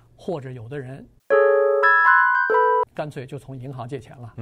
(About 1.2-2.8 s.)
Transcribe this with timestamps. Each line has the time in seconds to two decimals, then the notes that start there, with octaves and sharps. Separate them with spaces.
1.30 G#4 A4 C#5
1.83 B5 E6 G#6 A6
2.05 B5 C6 F#6
2.35 G6
2.50 A4 B4 B5